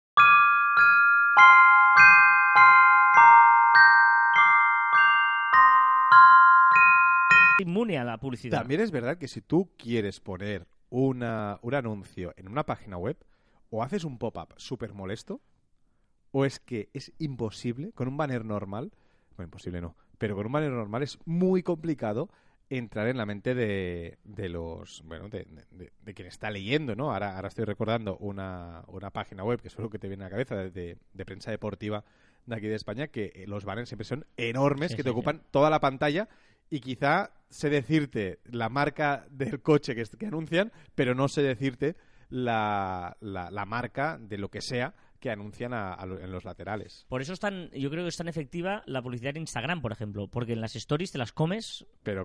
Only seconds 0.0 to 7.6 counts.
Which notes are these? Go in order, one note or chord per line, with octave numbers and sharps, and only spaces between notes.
D6 F6 G#6 D#7
F6 G#6 D#7
G#5 C6 F6 C7 G7
D6 G6 C7 D#7
G#5 C6 F6 C7
A#5 D6 G6 C7
D6 G6 A#6
D6 F6 C7 G7
D6 G6 C7 F7
C6 D#6 A#6
C6 F6 G#6
F6 A#6 D#7
F6 A#6 D#7 G7